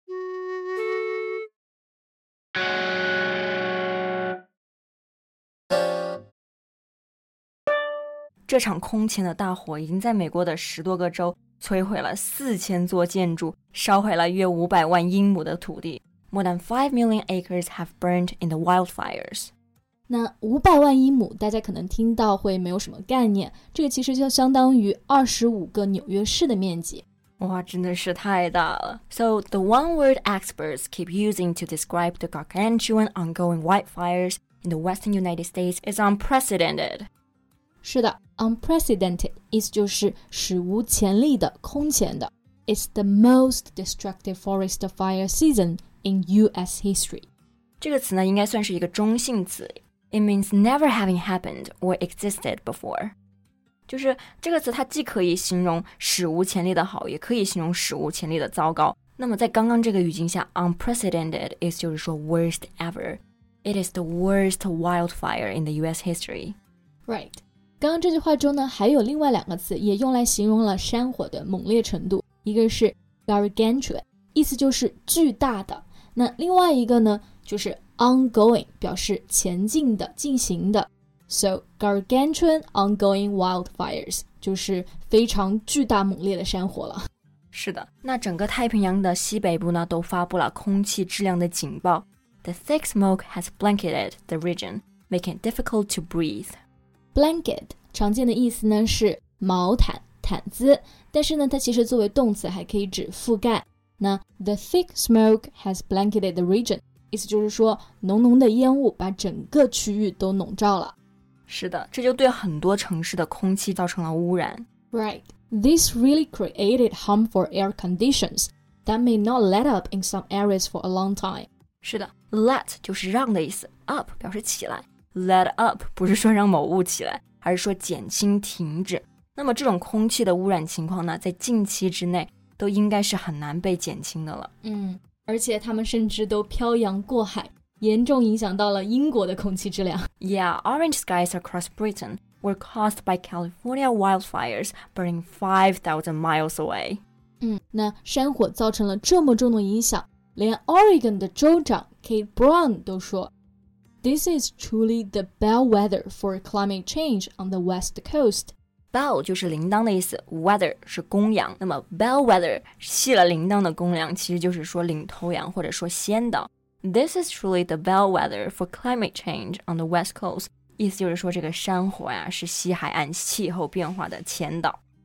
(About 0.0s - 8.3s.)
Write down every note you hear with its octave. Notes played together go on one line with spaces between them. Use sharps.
F#4
A4
F#3 G#3
F3 C#4 D4 G4
D5